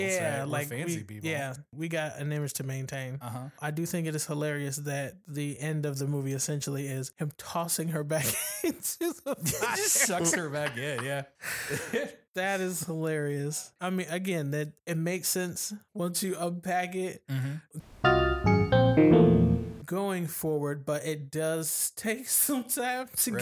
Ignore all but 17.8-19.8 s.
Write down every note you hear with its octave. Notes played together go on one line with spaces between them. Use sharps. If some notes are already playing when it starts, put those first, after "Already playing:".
C2 F4 F#4 D#5 F6 A6
G#1 F#2 G#4 C#7
A#1 C4 G6
D#3 F3
E2 A#2 F3 A3 A#3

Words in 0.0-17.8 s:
Yeah, right? Like fancy we, people. Yeah, we got an image to maintain. Uh huh. I do think it is hilarious that the end of the movie essentially is him tossing her back into the fire. just sucks her back in. Yeah. That is hilarious. I mean, again, that it makes sense once you unpack it Mm-hmm.